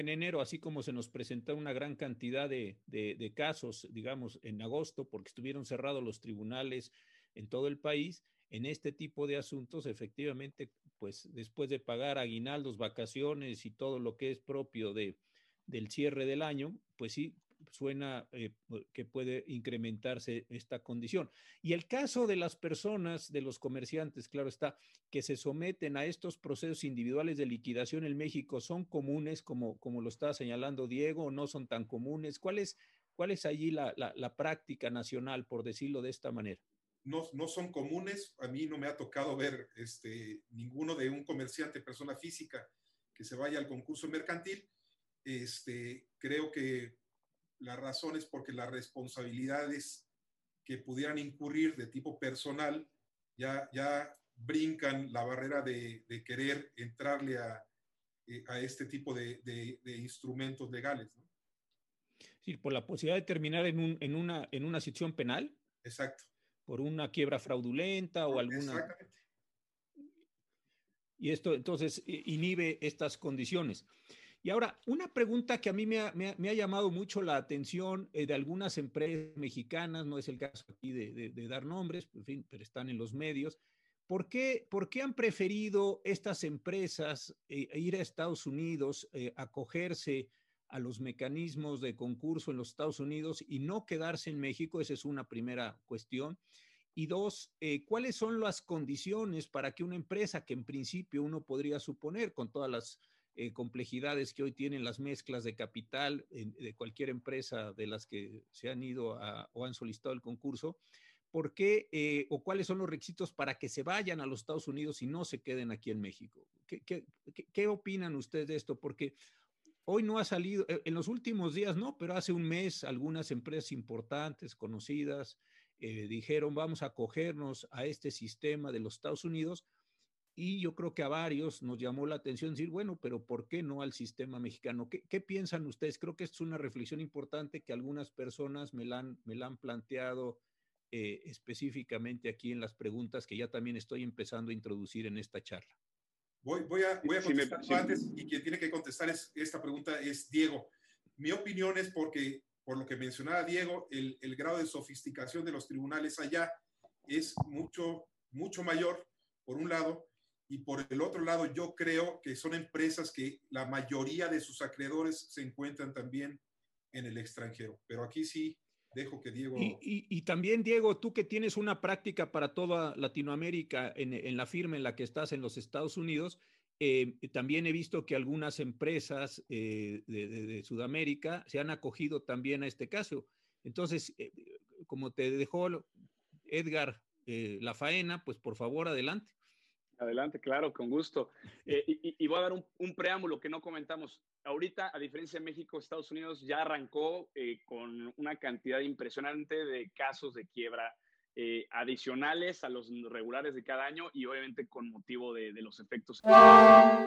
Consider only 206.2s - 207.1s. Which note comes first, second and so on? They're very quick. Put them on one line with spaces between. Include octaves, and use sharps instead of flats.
A3 G4 A#3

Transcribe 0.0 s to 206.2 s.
en enero, así como se nos presentó una gran cantidad de, de, de casos, digamos, en agosto, porque estuvieron cerrados los tribunales en todo el país, en este tipo de asuntos, efectivamente, pues después de pagar aguinaldos, vacaciones y todo lo que es propio de, del cierre del año, pues sí, suena eh, que puede incrementarse esta condición. Y el caso de las personas, de los comerciantes, claro está, que se someten a estos procesos individuales de liquidación en México, ¿son comunes, como, como lo está señalando Diego, o no son tan comunes? ¿Cuál es, cuál es allí la, la práctica nacional, por decirlo de esta manera? No, no, son comunes. A mí no me ha tocado ver este, ninguno de un comerciante, persona física, que se vaya al concurso mercantil. Este, creo que la razón es porque las responsabilidades que pudieran incurrir de tipo personal ya, ya brincan la barrera de, querer entrarle a, eh, a este tipo de, de, instrumentos legales. ¿no? Sí, por la posibilidad de terminar en, un, en, una, en una sección penal. Exacto por una quiebra fraudulenta o alguna... Exactamente. Y esto entonces inhibe estas condiciones. Y ahora, una pregunta que a mí me ha, llamado mucho la atención eh, de algunas empresas mexicanas, no es el caso aquí de, dar nombres, en fin, pero están en los medios. ¿Por qué, por qué han preferido estas empresas eh, ir a Estados Unidos, eh, acogerse a los mecanismos de concurso en los Estados Unidos y no quedarse en México? Esa es una primera cuestión. Y dos, eh, ¿cuáles son las condiciones para que una empresa que en principio uno podría suponer con todas las eh, complejidades que hoy tienen las mezclas de capital de cualquier empresa de las que se han ido o han solicitado el concurso, ¿por qué eh, o cuáles son los requisitos para que se vayan a los Estados Unidos y no se queden aquí en México? ¿Qué, opinan ustedes de esto? Porque Hoy no ha salido, eh, en los últimos días no, pero hace un mes algunas empresas importantes, conocidas, eh, dijeron vamos a acogernos a este sistema de los Estados Unidos y yo creo que a varios nos llamó la atención decir, bueno, pero ¿por qué no al sistema mexicano? ¿Qué, piensan ustedes? Creo que es una reflexión importante que algunas personas me la han, me han planteado eh, específicamente aquí en las preguntas que ya también estoy empezando a introducir en esta charla. Voy, voy, a, voy a contestar antes y quien tiene que contestar es, esta pregunta es Diego. Mi opinión es porque, por lo que mencionaba Diego, el, el grado de sofisticación de los tribunales allá es mucho, mucho mayor, por un lado, y por el otro lado, yo creo que son empresas que la mayoría de sus acreedores se encuentran también en el extranjero. Pero aquí sí, dejo que Diego... Y, también, Diego, tú que tienes una práctica para toda Latinoamérica en, la firma en la que estás en los Estados Unidos, eh, también he visto que algunas empresas eh, de, Sudamérica se han acogido también a este caso. Entonces, eh, como te dejó Edgar la faena, pues por favor, adelante. Adelante, claro, con gusto. Eh, y, voy a dar un, preámbulo que no comentamos. Ahorita, a diferencia de México, Estados Unidos ya arrancó eh, con una cantidad impresionante de casos de quiebra eh, adicionales a los regulares de cada año y obviamente con motivo de, los efectos